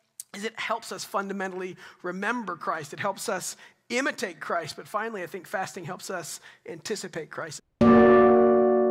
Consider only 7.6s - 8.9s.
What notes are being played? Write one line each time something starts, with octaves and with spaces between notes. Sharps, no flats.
A#3 F#4 D5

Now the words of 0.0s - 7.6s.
is it helps us fundamentally remember Christ. It helps us imitate Christ. But finally, I think fasting helps us anticipate Christ.